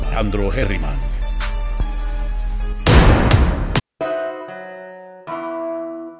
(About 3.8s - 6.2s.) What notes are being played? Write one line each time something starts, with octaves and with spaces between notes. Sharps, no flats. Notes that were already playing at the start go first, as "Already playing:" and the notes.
D#4 F#4 B4 C5 E5
F#3
E2 E3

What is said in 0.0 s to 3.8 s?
Alejandro Herriman.